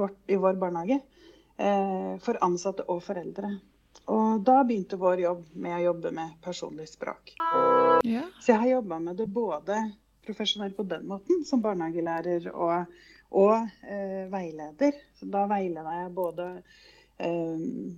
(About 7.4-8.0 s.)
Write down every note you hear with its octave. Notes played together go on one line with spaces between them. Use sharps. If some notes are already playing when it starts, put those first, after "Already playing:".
Already playing: E4
C2 C3 E3